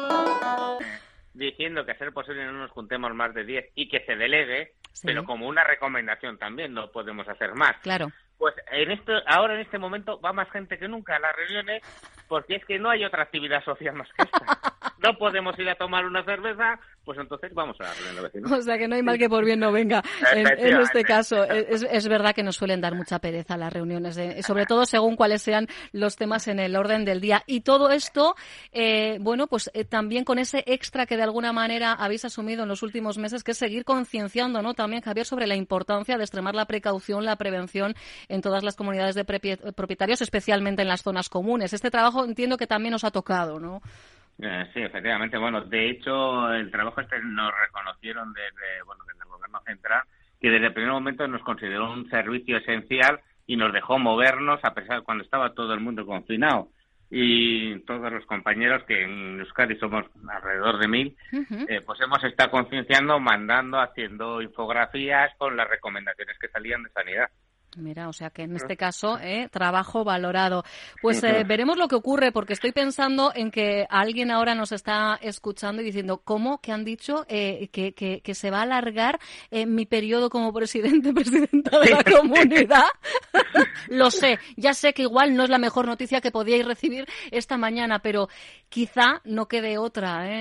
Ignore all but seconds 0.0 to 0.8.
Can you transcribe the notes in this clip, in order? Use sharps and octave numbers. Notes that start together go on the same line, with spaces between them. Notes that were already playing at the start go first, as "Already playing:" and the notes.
Already playing: C#4
E4
B4
B3
B3